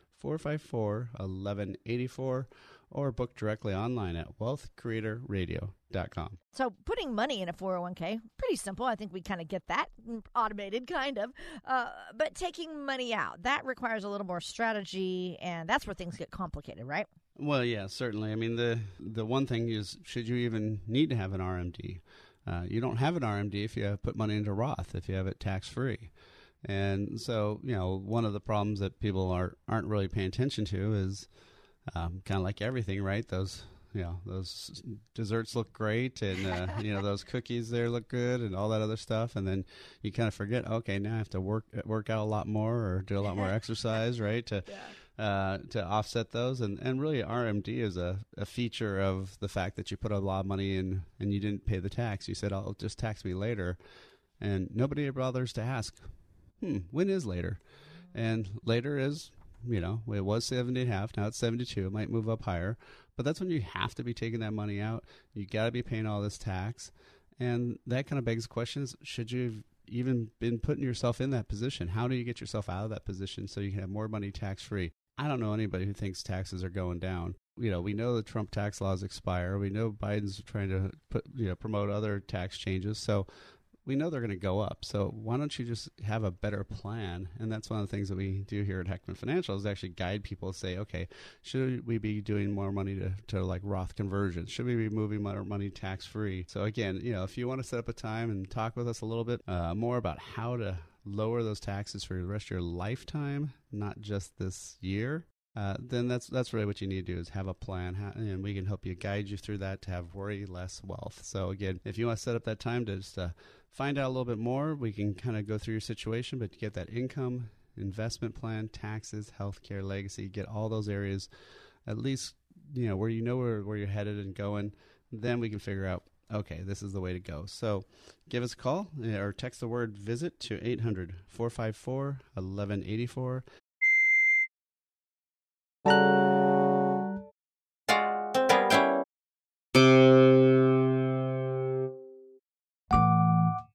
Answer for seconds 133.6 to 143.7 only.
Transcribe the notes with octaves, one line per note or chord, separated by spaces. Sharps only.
C7
C#3 G3 F#4 A4 D5 A5 A#5 F#6
G#3 F4 F#4 D5 F5 F#5
C4
G3 B3 F4 G#4 A#4 B4
G3 C#4 E4 F5 G5
C3 D6
A2 E3 F#5 D6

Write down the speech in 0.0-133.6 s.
454 1184 or book directly online at wealthcreatorradio.com. So putting money in a 401k, pretty simple. I think we kind of get that automated, kind of. Uh, but taking money out, that requires a little more strategy, and that's where things get complicated, right? Well, yeah, certainly. I mean, the the one thing is, should you even need to have an RMD? Uh, you don't have an RMD if you have put money into Roth, if you have it tax free. And so, you know, one of the problems that people are aren't really paying attention to is um, kind of like everything, right? Those you know those desserts look great, and uh, you know those cookies there look good, and all that other stuff, and then you kind of forget. Okay, now I have to work work out a lot more or do a lot more exercise, right? To uh, to offset those, and and really RMD is a, a feature of the fact that you put a lot of money in and you didn't pay the tax. You said, "I'll just tax me later," and nobody bothers to ask, "Hmm, when is later?" And later is you know, it was 70 and a half. Now it's 72. It might move up higher. But that's when you have to be taking that money out. You got to be paying all this tax. And that kind of begs questions. should you even been putting yourself in that position? How do you get yourself out of that position so you can have more money tax free? I don't know anybody who thinks taxes are going down. You know, we know the Trump tax laws expire. We know Biden's trying to put, you know, promote other tax changes. So we know they're going to go up. So why don't you just have a better plan? And that's one of the things that we do here at Heckman Financial is actually guide people to say, okay, should we be doing more money to, to like Roth conversions? Should we be moving more money tax free? So again, you know, if you want to set up a time and talk with us a little bit uh, more about how to lower those taxes for the rest of your lifetime, not just this year, uh, then that's that's really what you need to do is have a plan, and we can help you guide you through that to have worry less wealth. So again, if you want to set up that time to just uh, find out a little bit more, we can kind of go through your situation, but get that income, investment plan, taxes, healthcare, legacy, get all those areas, at least you know where you know where where you're headed and going. Then we can figure out okay, this is the way to go. So give us a call uh, or text the word visit to 800 454 1184.